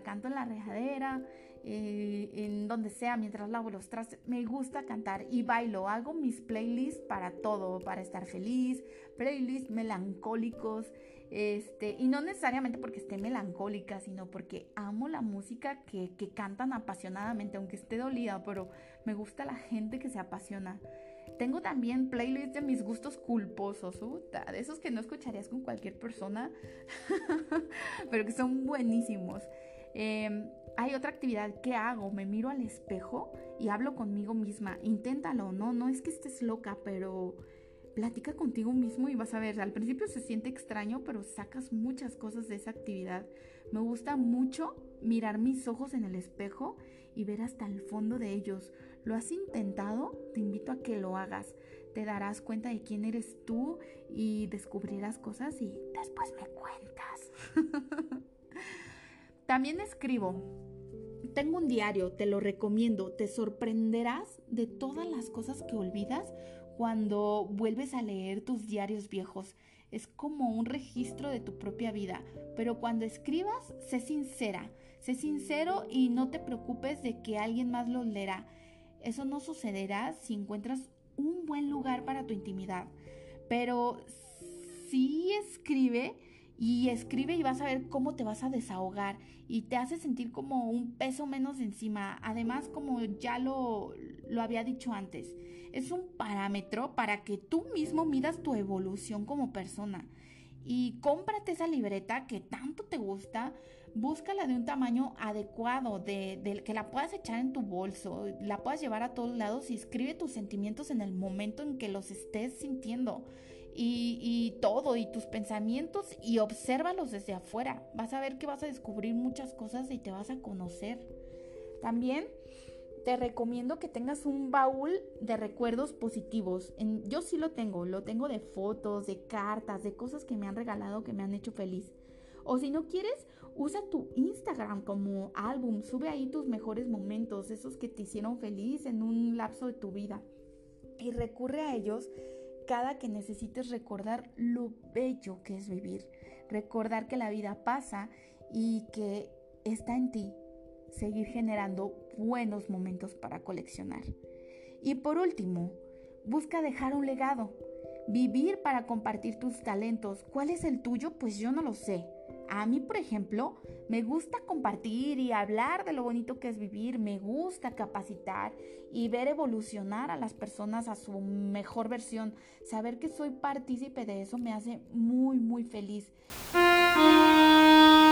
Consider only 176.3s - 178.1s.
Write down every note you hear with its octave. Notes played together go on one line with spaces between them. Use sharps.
F4
D#4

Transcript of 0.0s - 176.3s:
Canto en la rejadera, eh, en donde sea, mientras lavo los trastes. Me gusta cantar y bailo. Hago mis playlists para todo, para estar feliz, playlists melancólicos. Este, y no necesariamente porque esté melancólica, sino porque amo la música que, que cantan apasionadamente, aunque esté dolida, pero me gusta la gente que se apasiona. Tengo también playlists de mis gustos culposos, de esos que no escucharías con cualquier persona, pero que son buenísimos. Em, hay otra actividad que hago, me miro al espejo y hablo conmigo misma. Inténtalo, no, no es que estés loca, pero platica contigo mismo y vas a ver, al principio se siente extraño, pero sacas muchas cosas de esa actividad. Me gusta mucho mirar mis ojos en el espejo y ver hasta el fondo de ellos. ¿Lo has intentado? Te invito a que lo hagas. Te darás cuenta de quién eres tú y descubrirás cosas y después me cuentas. También escribo. Tengo un diario, te lo recomiendo. Te sorprenderás de todas las cosas que olvidas cuando vuelves a leer tus diarios viejos. Es como un registro de tu propia vida, pero cuando escribas, sé sincera, sé sincero y no te preocupes de que alguien más lo leerá. Eso no sucederá si encuentras un buen lugar para tu intimidad, pero sí escribe y escribe y vas a ver cómo te vas a desahogar y te hace sentir como un peso menos encima. Además, como ya lo, lo había dicho antes, es un parámetro para que tú mismo midas tu evolución como persona y cómprate esa libreta que tanto te gusta, búscala de un tamaño adecuado, de, que la puedas echar en tu bolso, la puedas llevar a todos lados y escribe tus sentimientos en el momento en que los estés sintiendo. Y, y todo, y tus pensamientos, y obsérvalos desde afuera. Vas a ver que vas a descubrir muchas cosas y te vas a conocer. También te recomiendo que tengas un baúl de recuerdos positivos. yo sí lo tengo, lo tengo de fotos, de cartas, de cosas que me han regalado que me han hecho feliz. O si no quieres, usa tu Instagram como álbum, sube ahí tus mejores momentos, esos que te hicieron feliz en un lapso de tu vida. Y recurre a ellos cada que necesites recordar lo bello que es vivir, recordar que la vida pasa y que está en ti, seguir generando buenos momentos para coleccionar. Y por último, busca dejar un legado, vivir para compartir tus talentos. ¿Cuál es el tuyo? Pues yo no lo sé. A mí, por ejemplo, me gusta compartir y hablar de lo bonito que es vivir, me gusta capacitar y ver evolucionar a las personas a su mejor versión. Saber que soy partícipe de eso me hace muy, muy feliz.